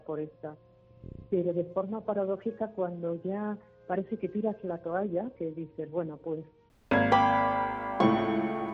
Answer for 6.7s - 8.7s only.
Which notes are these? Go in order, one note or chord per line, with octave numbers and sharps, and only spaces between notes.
G#1 A#3 G#6
G5 B5 D6
C#2 A2 C#6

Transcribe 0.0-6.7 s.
por esta, pero de forma paradójica, cuando ya parece que tiras la toalla, que dices, bueno, pues